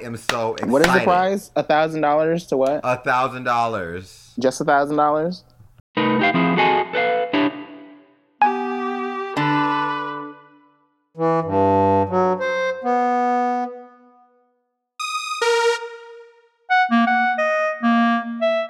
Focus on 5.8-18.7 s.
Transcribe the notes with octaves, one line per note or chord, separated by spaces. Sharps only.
C2 A3 D#4 A#4 B4
D#4 G4 F5
F3 C4 E4 G#4
F#4 G#4 A4 D#5 G#5
A4 B4 D5 F5
D4 E4 G4 C#5
B3 G4 G#5
D3 B4 A5
E3
G2
F#3
C5
B3
D#6
A#4
F#5
A#3
F#5
D#5
A#3
E5